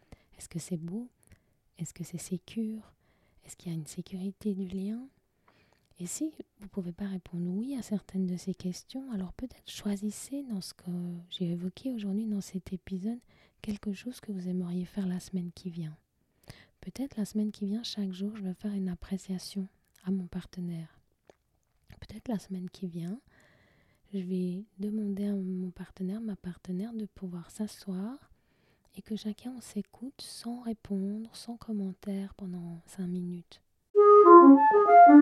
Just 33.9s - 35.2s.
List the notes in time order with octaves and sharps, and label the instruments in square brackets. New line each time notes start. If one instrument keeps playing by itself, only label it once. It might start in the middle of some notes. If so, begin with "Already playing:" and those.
[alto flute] G#4
F4
C#4
A5
G#4
F5
D4